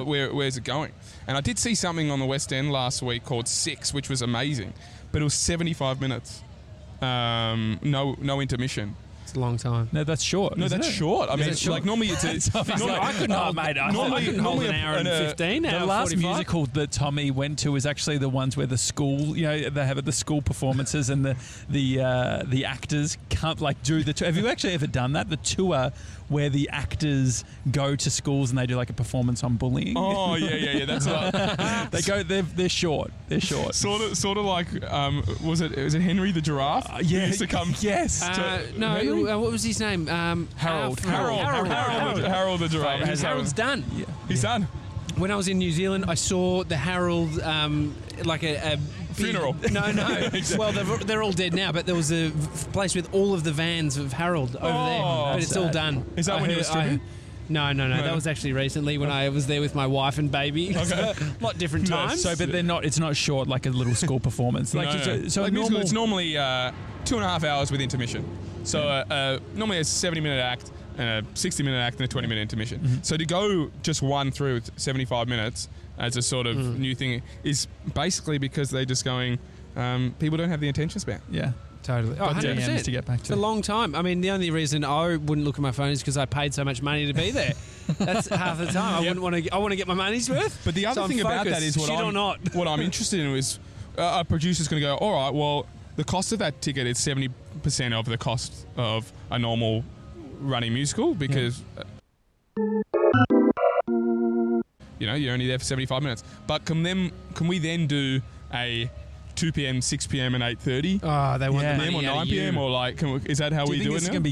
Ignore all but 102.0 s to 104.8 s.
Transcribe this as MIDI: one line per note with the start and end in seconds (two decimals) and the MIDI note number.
102.57 102.82 56
102.57 102.82 69
102.94 103.12 65
102.94 103.12 68
102.94 103.12 69
102.94 103.12 73
102.94 103.12 75
103.13 103.25 45
103.13 103.25 59
103.13 103.25 60
103.13 103.25 78
103.13 103.25 88
103.13 103.25 90
103.30 103.51 58
103.30 103.51 60
103.30 103.51 62
103.30 103.51 64
103.30 103.51 67
103.30 103.51 71
103.57 103.80 71
103.57 103.80 73
103.57 103.80 74
103.57 103.80 76
103.57 103.80 77
103.88 104.61 58
103.88 104.61 65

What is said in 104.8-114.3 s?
you know you're only there for 75 minutes. But can them can we then do a 2 p.m., 6 p.m., and 8:30 Oh, they want Yeah. the money or 9 p.m. or like can we, is that how Do we do it is going to be